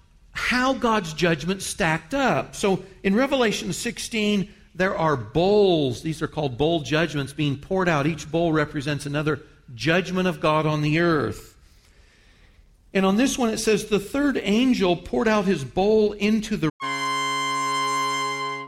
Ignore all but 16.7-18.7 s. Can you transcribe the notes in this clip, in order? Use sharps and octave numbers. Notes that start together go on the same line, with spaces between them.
C#3 C6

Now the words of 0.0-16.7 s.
how God's judgment stacked up. So in Revelation 16, there are bowls. These are called bowl judgments being poured out. Each bowl represents another judgment of God on the earth. And on this one it says, The third angel poured out his bowl into the